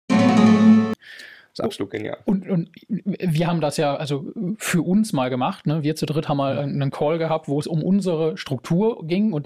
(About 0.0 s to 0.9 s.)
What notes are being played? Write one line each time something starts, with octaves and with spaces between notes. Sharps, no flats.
A2 F#3 A3 C4 C5
B3 B4
F#3 F#4
G#3 G#4
A3 A4